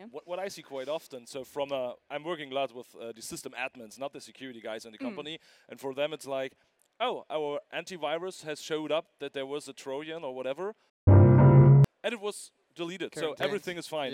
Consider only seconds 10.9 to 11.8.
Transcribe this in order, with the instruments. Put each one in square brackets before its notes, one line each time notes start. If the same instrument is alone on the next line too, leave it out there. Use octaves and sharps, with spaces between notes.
[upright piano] C2 A#2 G3 C4 [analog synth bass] G2
[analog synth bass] C3
[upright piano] C2 A#2 G3 C4 [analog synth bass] C#3